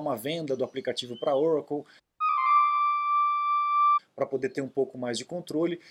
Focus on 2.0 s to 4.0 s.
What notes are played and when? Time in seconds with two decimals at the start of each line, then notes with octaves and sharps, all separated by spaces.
2.20 D#6
2.29 D6
2.38 C6
2.46 D6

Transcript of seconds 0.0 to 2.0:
uma venda do aplicativo para Oracle